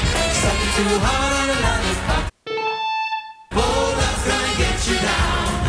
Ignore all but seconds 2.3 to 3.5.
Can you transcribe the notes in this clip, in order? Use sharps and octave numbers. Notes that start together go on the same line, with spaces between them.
A4
A5
A5